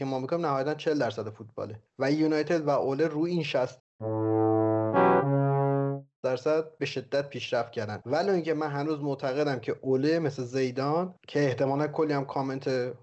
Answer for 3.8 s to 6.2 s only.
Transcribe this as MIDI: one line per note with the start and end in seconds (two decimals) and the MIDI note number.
4.02 4.89 45
4.94 5.22 47
4.94 5.22 52
4.94 5.22 54
4.94 5.22 61
4.94 5.22 67
4.94 5.22 71
5.23 5.95 49